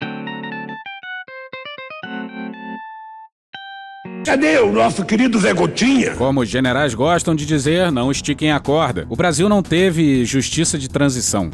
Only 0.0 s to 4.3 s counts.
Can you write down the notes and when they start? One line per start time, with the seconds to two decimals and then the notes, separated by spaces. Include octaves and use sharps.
0.02 D3 F#3 A3 C4 G5
0.27 A#5
0.43 A#5
0.52 A5
0.69 A5
0.86 G5
1.03 F#5
1.28 C5
1.53 C5
1.65 D5
1.78 C5
1.90 D#5
2.03 F#3 A3 C4 F#5
2.29 G5
2.54 A5
3.55 G5
4.05 F#3 A#3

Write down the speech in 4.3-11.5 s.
Cadê o nosso querido Zé Gotinha? Como os generais gostam de dizer, não estiquem a corda. O Brasil não teve justiça de transição.